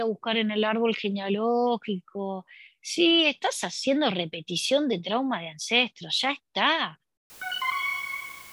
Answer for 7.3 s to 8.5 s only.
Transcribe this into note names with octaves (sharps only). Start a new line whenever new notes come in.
F#5
F#6
C6
C#6